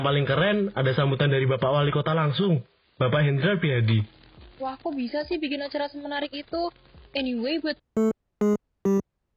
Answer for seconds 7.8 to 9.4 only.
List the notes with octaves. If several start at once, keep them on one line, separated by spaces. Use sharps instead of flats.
A3 A4
G#3 G#4
G3 G4